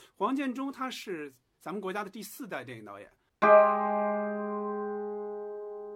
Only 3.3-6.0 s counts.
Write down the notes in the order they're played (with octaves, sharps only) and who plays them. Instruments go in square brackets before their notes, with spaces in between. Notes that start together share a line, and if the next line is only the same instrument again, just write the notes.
[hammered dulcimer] G#3 G4